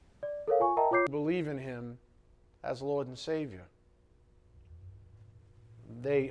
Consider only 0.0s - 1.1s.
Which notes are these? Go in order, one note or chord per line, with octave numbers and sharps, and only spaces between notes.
D5
A4 A#4 C#5 F5
F4 G#5 C#6
A#4 D#5 E5 G5 A5 A#5
F4 C#5 D6 G6 C7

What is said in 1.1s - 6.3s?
believe in him as Lord and Savior. They